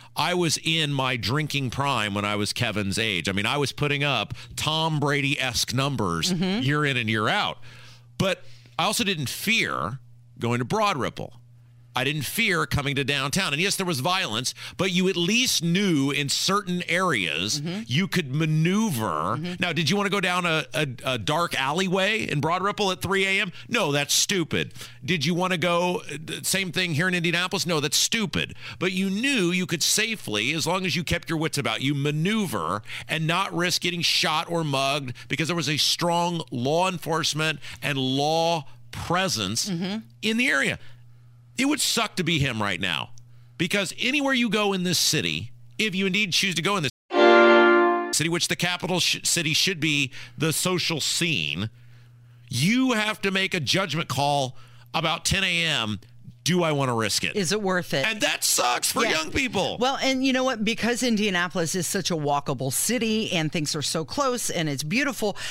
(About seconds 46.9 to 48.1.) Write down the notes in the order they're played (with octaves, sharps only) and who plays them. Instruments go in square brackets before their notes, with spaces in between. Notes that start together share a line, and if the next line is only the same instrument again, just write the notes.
[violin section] A#3 D4 G4 [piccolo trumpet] F4